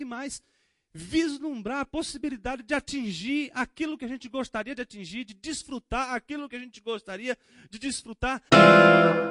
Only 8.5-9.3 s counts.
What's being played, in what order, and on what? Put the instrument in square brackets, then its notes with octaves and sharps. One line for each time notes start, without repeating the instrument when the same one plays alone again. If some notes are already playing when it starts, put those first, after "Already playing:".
[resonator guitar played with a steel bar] E3 [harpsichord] G3 G#3 C4 [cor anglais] F4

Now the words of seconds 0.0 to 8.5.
mais vislumbrar a possibilidade de atingir aquilo que a gente gostaria de atingir, de desfrutar aquilo que a gente gostaria de desfrutar,